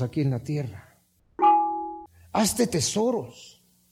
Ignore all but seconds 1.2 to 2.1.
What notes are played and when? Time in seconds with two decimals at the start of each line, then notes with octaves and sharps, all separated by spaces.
1.39 E4 F#4 G#5 D6